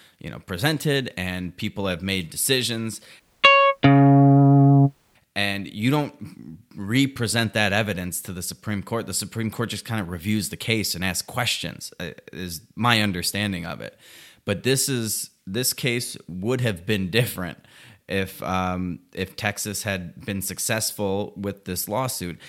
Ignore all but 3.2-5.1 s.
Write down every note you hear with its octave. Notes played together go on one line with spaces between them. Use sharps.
C#5
C#3